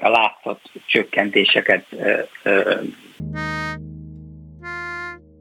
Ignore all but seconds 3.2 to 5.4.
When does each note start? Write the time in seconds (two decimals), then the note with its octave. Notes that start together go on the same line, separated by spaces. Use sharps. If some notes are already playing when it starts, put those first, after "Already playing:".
Already playing: D#2 D#3 G#3
3.34 D#4
4.62 F4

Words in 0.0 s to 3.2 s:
a látszat csökkentéseket